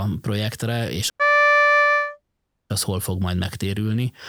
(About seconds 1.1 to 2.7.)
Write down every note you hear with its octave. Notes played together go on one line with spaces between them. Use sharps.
D5